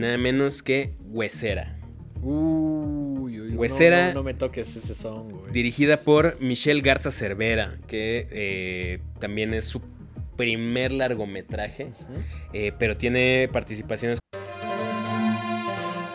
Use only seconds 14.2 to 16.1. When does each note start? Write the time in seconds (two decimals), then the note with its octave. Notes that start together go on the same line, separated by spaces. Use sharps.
14.33 G2 G3
14.47 F4
14.62 A3
14.70 G3
14.78 A2 A3
14.91 A3
15.05 A2 A3
15.67 G3
15.77 F2 F3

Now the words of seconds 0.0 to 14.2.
nada menos que Huesera. Uy, uy, no, Huesera- No, no me toques ese son, güey. Dirigida por Michelle Garza Cervera, que eh, también es su primer largometraje. Eh, pero tiene participaciones